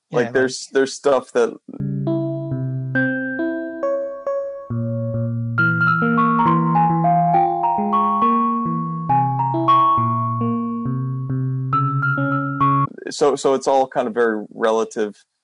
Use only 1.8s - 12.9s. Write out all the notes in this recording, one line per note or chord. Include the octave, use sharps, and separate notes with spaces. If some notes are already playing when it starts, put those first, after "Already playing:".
Already playing: C#3 G3
E4
C3
C4 G6
E4
C#5
C#5
A#2
A#2
E3 F6
F6
E6
A#3
C#6
A#5
E3 C6
G#5
E3
F5
G#5
F4 G5
A#5
G#3
C#6
A#3 C#6
E3
C3 G#5
A#5
E4
C#6
A#2
A#3
C3
C3
C#3 E6
F6
C#4
E6
C#3 C#6